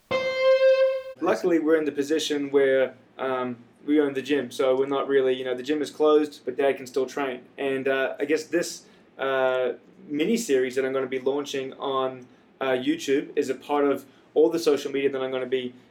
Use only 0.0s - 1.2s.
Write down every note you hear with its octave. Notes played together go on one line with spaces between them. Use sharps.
C5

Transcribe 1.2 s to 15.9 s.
luckily, we're in the position where um, we own the gym. So we're not really, you know, the gym is closed, but Dad can still train. And uh, I guess this uh, mini series that I'm going to be launching on uh, YouTube is a part of all the social media that I'm going to be